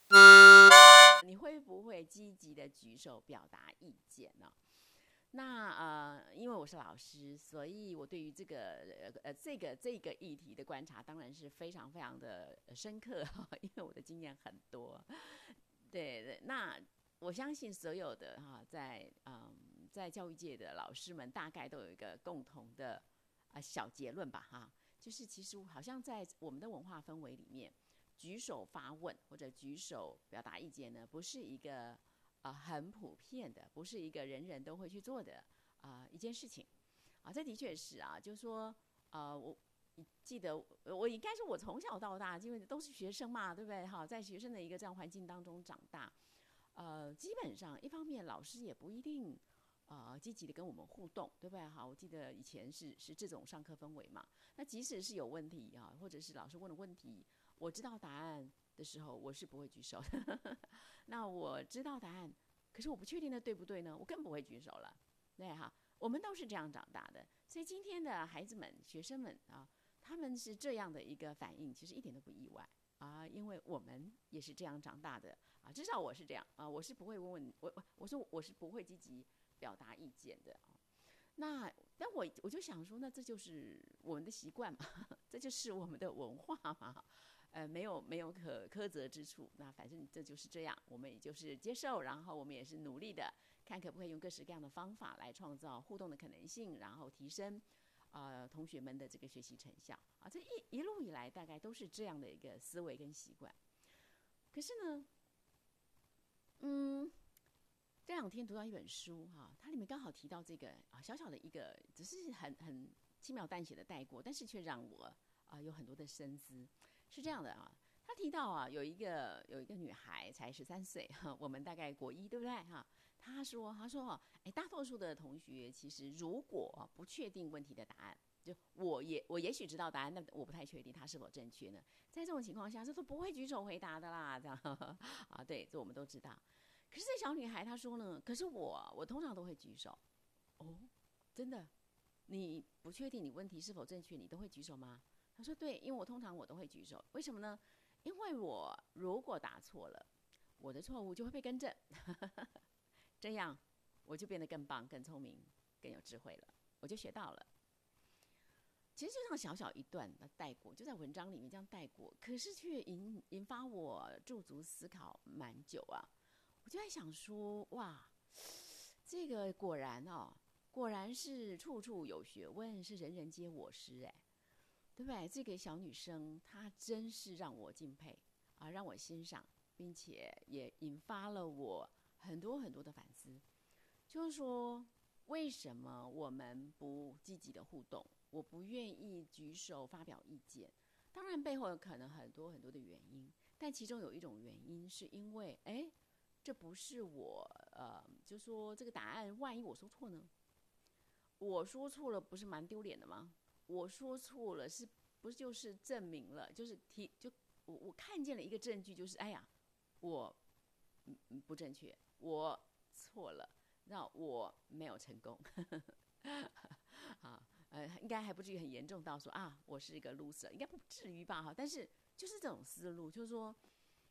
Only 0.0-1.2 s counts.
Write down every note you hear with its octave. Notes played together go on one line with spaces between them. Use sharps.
G3 F6
D5 F#5 C6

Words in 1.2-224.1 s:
你会不会积极的举手表达意见呢？那呃，因为我是老师，所以我对于这个呃呃这个这个议题的观察，当然是非常非常的深刻，因为我的经验很多。对对，那我相信所有的哈，在嗯在教育界的老师们，大概都有一个共同的啊小结论吧哈，就是其实好像在我们的文化氛围里面，举手发问或者举手表达意见呢，不是一个。啊，很普遍的，不是一个人人都会去做的啊一件事情，啊，这的确是啊，就是说，啊，我记得我应该是我从小到大，因为都是学生嘛，对不对？哈，在学生的一个这样环境当中长大，呃，基本上一方面老师也不一定啊积极的跟我们互动，对不对？哈，我记得以前是是这种上课氛围嘛，那即使是有问题啊，或者是老师问的问题，我知道答案。的时候，我是不会举手的。那我知道答案，可是我不确定的对不对呢？我更不会举手了。对哈，我们都是这样长大的，所以今天的孩子们、学生们啊，他们是这样的一个反应，其实一点都不意外啊，因为我们也是这样长大的啊。至少我是这样啊，我是不会问问我，我说我是不会积极表达意见的啊。那但我我就想说，那这就是我们的习惯嘛，这就是我们的文化嘛。呃，没有没有可苛责之处。那反正这就是这样，我们也就是接受，然后我们也是努力的，看可不可以用各式各样的方法来创造互动的可能性，然后提升呃同学们的这个学习成效啊。这一一路以来，大概都是这样的一个思维跟习惯。可是呢，嗯，这两天读到一本书哈，它里面刚好提到这个啊，小小的一个，只是很很轻描淡写的带过，但是却让我啊有很多的深思。是这样的啊，他提到啊，有一个有一个女孩才十三岁哈， 我们大概国一对不对哈？他说他说哦，哎，大多数的同学其实如果不确定问题的答案，就我也我也许知道答案，那我不太确定它是否正确呢。在这种情况下，这都不会举手回答的啦，这样啊？对，这我们都知道。可是这小女孩她说呢，可是我我通常都会举手。哦，真的？你不确定你问题是否正确，你都会举手吗？他说：“对，因为我通常我都会举手，为什么呢？因为我如果答错了，我的错误就会被更正，这样我就变得更棒、更聪明、更有智慧了，我就学到了。其实就像小小一段的带过，就在文章里面这样带过，可是却引引发我驻足思考蛮久啊。我就在想说，哇，这个果然哦，果然是处处有学问，是人人皆我师哎。”对不对？这个小女生她真是让我敬佩啊，让我欣赏，并且也引发了我很多很多的反思。就是说，为什么我们不积极的互动？我不愿意举手发表意见。当然，背后有可能很多很多的原因，但其中有一种原因是因为，哎，这不是我，呃，就说这个答案，万一我说错呢？我说错了，不是蛮丢脸的吗？我说错了，是不是就是证明了？就是提就我我看见了一个证据，就是哎呀，我嗯不正确，我错了，那我没有成功。啊，呃，应该还不至于很严重到说啊，我是一个 loser，应该不至于吧？哈，但是就是这种思路，就是说，